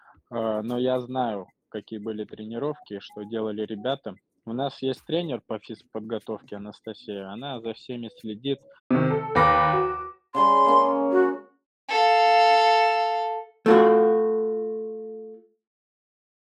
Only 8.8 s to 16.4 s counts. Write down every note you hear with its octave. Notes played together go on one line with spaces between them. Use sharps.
C3 D#3
A4
D#2 B4 D6 A#6
F#4
C#3 G3 G#5 C6
G#3 A#3 C#4
F#4
A4 F5
A3 F4 F#4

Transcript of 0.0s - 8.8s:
Э, но я знаю, какие были тренировки, что делали ребята. У нас есть тренер по физподготовке Анастасия, она за всеми следит.